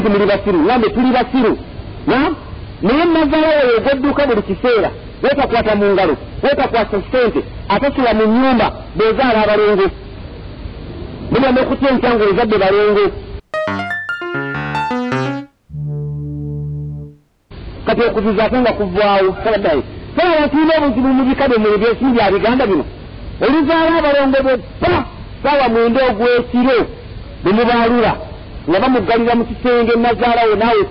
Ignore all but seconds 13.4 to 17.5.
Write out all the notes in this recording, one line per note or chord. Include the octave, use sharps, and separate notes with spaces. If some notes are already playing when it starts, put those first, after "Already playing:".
D#5
G2
F5
A6
F6
F4
C#3
D2
A5
B3
C3
C#4
D2 D3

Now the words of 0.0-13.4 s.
nti muli basiru. Ngambe tuli basiru. Naye nazaalawo ogwedduuka buli kiseera wetakwata mu ngalo wetakwata sente atesula mu nyumba bezaala abalongo mugenda okutya enkyango ezadde balongo